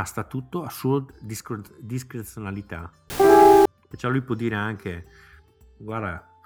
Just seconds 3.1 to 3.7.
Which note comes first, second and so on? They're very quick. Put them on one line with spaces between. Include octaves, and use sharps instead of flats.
G4 E4 G#4